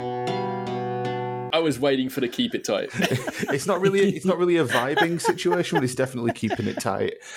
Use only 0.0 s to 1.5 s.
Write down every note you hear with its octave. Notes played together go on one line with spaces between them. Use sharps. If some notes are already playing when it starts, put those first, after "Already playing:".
Already playing: B2 D4
G3 F5
B2
D4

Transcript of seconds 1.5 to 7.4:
I was waiting for the keep it tight. it's not really. It's not really a vibing situation. But it's definitely keeping it tight.